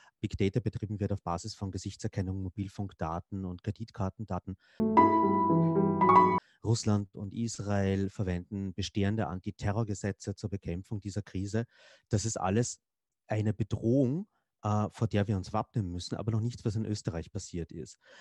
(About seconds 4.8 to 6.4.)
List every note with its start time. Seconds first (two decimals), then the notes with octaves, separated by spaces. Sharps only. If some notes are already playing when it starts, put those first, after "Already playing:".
Already playing: A3
4.97 E4 B5
5.23 G3
5.49 E3
5.75 G3
6.01 F#3 B5
6.09 C#6
6.16 B5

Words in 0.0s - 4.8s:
Big Data betrieben wird auf Basis von Gesichtserkennung, Mobilfunkdaten und Kreditkartendaten.